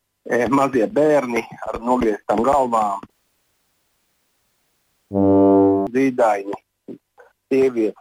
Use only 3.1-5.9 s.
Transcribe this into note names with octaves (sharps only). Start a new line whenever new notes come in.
G2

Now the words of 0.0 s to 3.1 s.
mazie bērni ar nogrieztām galvām,